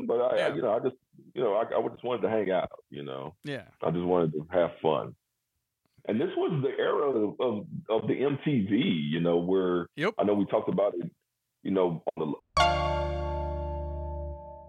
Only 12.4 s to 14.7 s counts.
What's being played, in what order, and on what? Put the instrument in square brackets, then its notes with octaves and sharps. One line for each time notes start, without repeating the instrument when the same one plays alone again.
[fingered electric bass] D2 F3 [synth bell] D5 D#5 A5 [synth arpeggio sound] F5 C#6